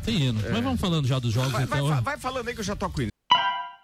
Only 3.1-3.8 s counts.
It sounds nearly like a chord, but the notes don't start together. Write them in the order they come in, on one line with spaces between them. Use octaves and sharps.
B5 F5 G5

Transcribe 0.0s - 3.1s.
Tem hino. É. Mas vamos falando já dos jogos, vai, então. Vai, vai, falando aí que eu já toco hino.